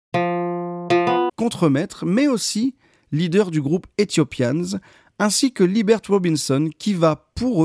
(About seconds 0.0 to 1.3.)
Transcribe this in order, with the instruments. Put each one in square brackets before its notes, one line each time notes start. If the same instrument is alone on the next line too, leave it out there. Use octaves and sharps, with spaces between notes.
[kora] F3
F3
B3